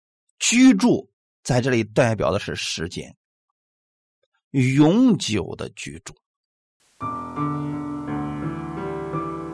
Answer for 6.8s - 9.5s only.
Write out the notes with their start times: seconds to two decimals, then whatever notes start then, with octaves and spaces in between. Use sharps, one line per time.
7.01 E1 D6
7.36 D3 D6
7.72 D3
8.07 D2
8.42 E3
8.77 G3
9.13 E3 D6